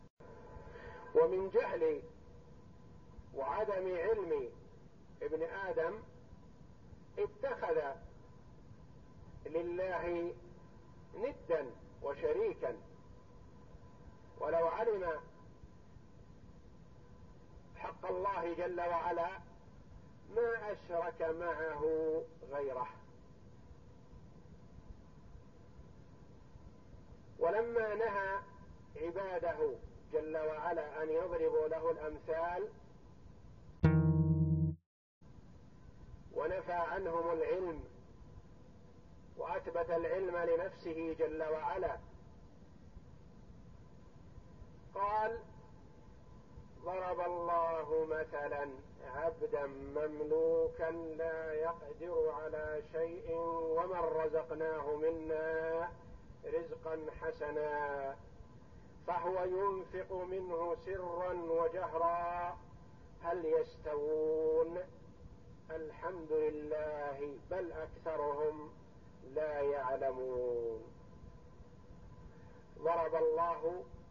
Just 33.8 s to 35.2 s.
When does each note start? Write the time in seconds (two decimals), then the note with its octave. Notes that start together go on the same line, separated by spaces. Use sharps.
33.83 F2 D#3 E3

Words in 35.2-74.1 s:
ونفى عنهم العلم وأثبت العلم لنفسه جل وعلا قال ضرب الله مثلا عبدا مملوكا لا يقدر على شيء ومن رزقناه منا رزقا حسنا فهو ينفق منه سرا وجهرا. هل يستوون؟ الحمد لله بل أكثرهم لا يعلمون. ضرب الله